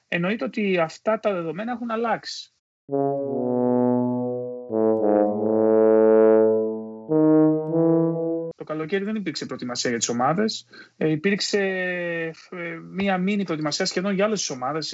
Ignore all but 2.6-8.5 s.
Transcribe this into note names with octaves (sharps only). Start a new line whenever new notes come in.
C#3
B2
A2
G#2
A2
D#3
E3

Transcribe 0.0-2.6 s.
Εννοείται ότι αυτά τα δεδομένα έχουν αλλάξει.